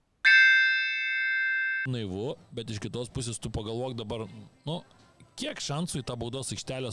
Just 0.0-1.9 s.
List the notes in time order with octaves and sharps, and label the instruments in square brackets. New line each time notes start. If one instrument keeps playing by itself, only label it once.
[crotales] G6 A6 C7 C#7 E7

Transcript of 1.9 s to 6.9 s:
naivu, bet iš kitos pusės tu pagalvok dabar, nu, kiek šansų į tą baudos aikštelę